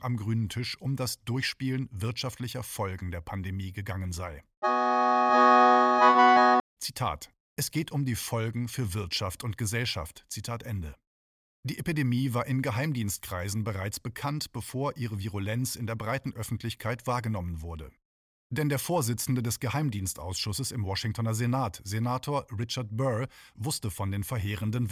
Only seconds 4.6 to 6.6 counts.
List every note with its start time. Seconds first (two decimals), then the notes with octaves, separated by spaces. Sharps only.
4.63 B3 F#4 D#5 G#5
5.33 B3 F#4
6.01 B3 F#4 F#5 B5
6.18 F#5 B5
6.35 D#5 G#5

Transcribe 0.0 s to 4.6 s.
am grünen Tisch um das Durchspielen wirtschaftlicher Folgen der Pandemie gegangen sei.